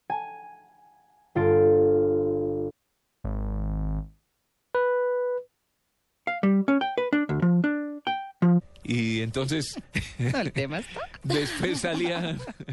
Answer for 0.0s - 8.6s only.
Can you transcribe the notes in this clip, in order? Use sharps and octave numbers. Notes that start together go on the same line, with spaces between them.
G#5
G1 F4 A6 D7
G#1
B4
F5
G3
C#4
G5
B4
D4
D2
F3
D4
G5
F3